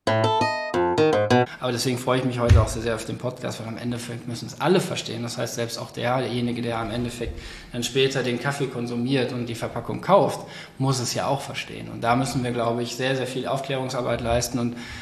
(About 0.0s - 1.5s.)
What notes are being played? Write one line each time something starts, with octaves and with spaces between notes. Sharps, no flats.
A2
A4
D#5
F2
D#3
G#2
B2